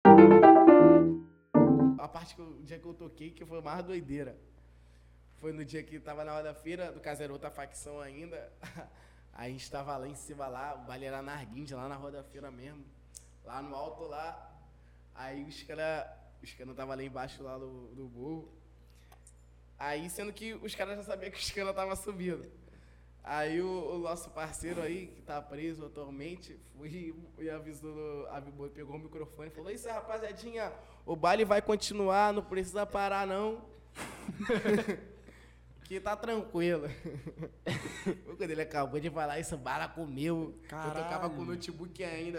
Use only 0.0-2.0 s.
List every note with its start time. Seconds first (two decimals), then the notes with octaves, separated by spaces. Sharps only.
0.05 G2 E3 G4 A#4
0.18 F4 A4
0.31 F4 A4
0.42 E4 G4
0.55 E4 G4
0.67 D4 F4
0.79 E2 E3
1.54 E2 D3 A#3 D4
1.67 C4
1.79 C4